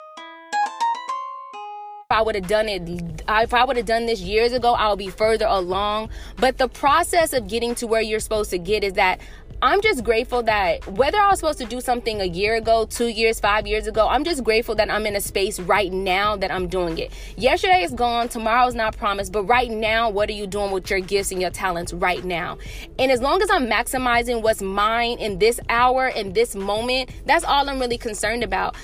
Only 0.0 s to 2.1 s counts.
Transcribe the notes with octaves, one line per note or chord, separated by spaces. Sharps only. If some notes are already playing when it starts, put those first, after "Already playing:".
Already playing: D#5
E4
G#5
C5 A5
A#5
B5
C#5 C6
G#4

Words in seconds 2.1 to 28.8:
I would have done it? If I would have done this years ago, I would be further along. But the process of getting to where you're supposed supposed to get is that I'm just grateful that whether I was supposed to do something a year ago, two years, five years ago, I'm just grateful that I'm in a space right now that I'm doing it. Yesterday is gone, tomorrow is not promised, but right now, what are you doing with your gifts and your talents right now? And as long as I'm maximizing what's mine in this hour, in this moment, that's all I'm really concerned about.